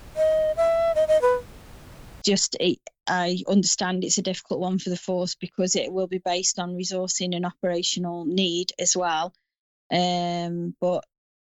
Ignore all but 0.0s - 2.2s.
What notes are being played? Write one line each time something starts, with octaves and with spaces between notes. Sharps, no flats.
D#5
E5
D#5
D#5
B4